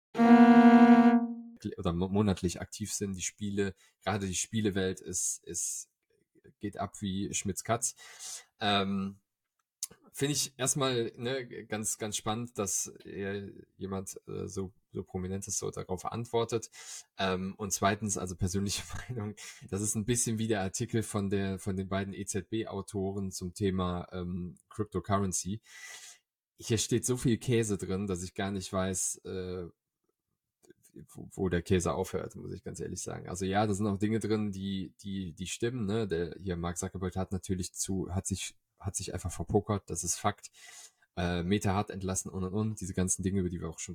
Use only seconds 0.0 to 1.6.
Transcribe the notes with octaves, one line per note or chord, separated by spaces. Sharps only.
A#3 B3